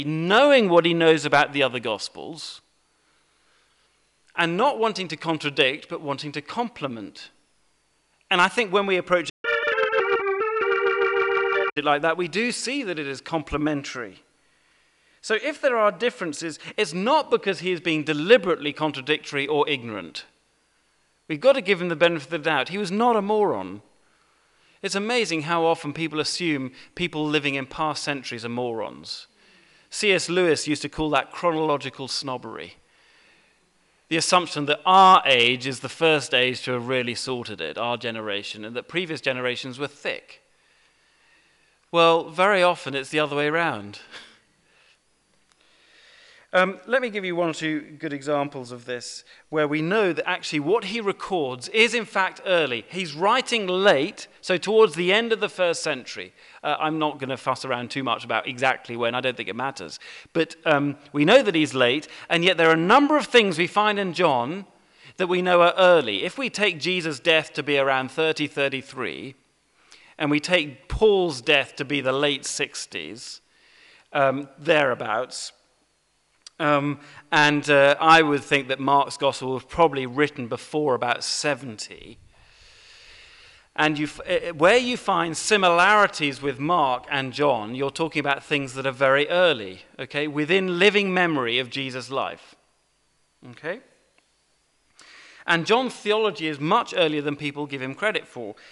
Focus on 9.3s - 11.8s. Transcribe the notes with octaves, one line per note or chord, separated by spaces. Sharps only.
A#4 D5
A#4
A4 C5
C5
G4 A#4
G4
A4
G4 A#4
D5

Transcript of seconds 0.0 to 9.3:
knowing what he knows about the other Gospels, and not wanting to contradict, but wanting to complement. And I think when we approach